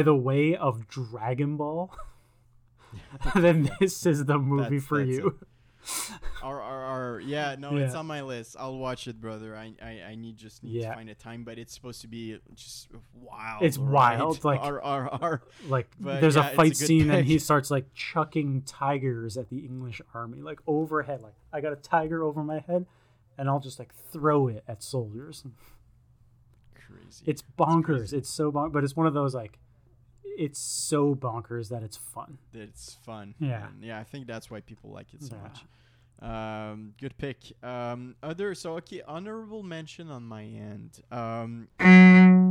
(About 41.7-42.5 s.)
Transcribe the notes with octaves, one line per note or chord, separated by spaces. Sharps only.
F#3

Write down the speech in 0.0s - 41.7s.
the way of Dragon Ball, then this is the movie That's- for that's you. Our, our, our, yeah, no, it's on my list. I'll watch it, brother. I, I, I need just need Yeah. to find a time, but it's supposed to be just wild. It's right? wild, like- our, our, our, Like, But there's yeah, a fight a scene and he starts like chucking tigers at the English army, like overhead. Like, I got a tiger over my head, and I'll just like throw it at soldiers. crazy. It's bonkers. It's, so bonkers, but it's one of those like, it's so bonkers that it's fun. it's fun. Yeah. And yeah. I think that's why people like it so Yeah. much. Um, good pick. Um, other so okay, honorable mention on my end. Um,